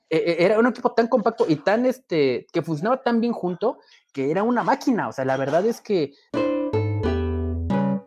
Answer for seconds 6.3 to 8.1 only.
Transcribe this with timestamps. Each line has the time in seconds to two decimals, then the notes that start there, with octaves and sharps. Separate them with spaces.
6.34 D4 E4 C5
6.73 G#2 A4
7.03 E2 B3 G4 E5
7.70 C#3 G3 B4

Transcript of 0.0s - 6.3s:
eh, era un equipo tan compacto y tan este que funcionaba tan bien junto que era una máquina. O sea, la verdad es que